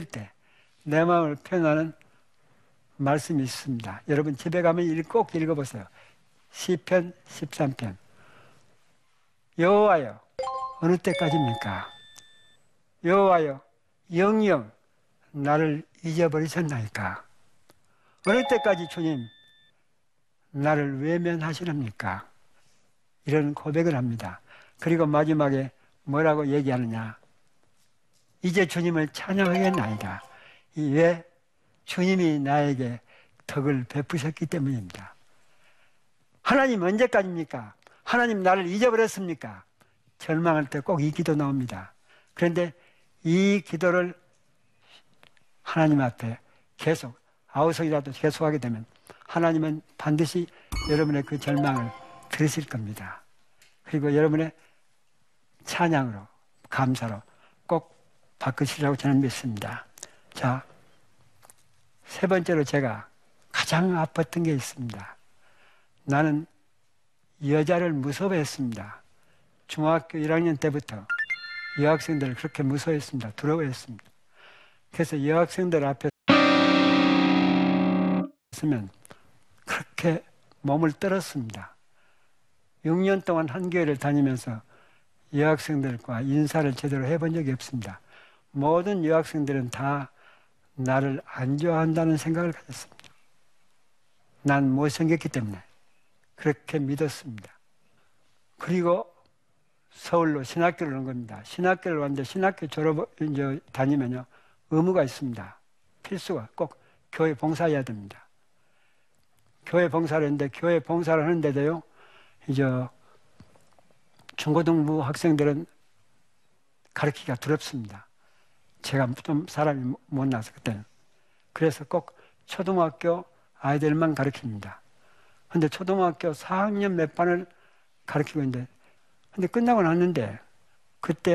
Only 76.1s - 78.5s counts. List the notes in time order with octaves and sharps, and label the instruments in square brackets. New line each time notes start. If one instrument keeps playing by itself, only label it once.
[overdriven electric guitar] F#3 C4 [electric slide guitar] C#4 D#4 D5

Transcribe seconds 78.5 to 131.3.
서면 그렇게 몸을 떨었습니다. 6년 동안 한 교회를 다니면서 여학생들과 인사를 제대로 해본 적이 없습니다. 모든 여학생들은 다 나를 안 좋아한다는 생각을 가졌습니다. 난 못생겼기 때문에 그렇게 믿었습니다. 그리고 서울로 신학교를 온 겁니다. 신학교를 왔는데 신학교 졸업 이제 다니면요 의무가 있습니다. 필수가 꼭 교회 봉사해야 됩니다. 교회 봉사를 했는데 교회 봉사를 하는데도요 이제 중고등부 학생들은 가르치기가 두렵습니다. 제가 좀 사람이 못나서 그때는. 그래서 꼭 초등학교 아이들만 가르칩니다. 근데 초등학교 4학년 몇 반을 가르치고 있는데, 근데 끝나고 났는데, 그때